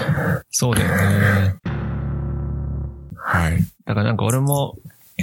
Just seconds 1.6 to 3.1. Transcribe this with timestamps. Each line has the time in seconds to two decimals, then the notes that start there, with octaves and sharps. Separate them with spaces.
1.66 C#2 A2 F3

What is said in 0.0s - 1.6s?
そうだよね。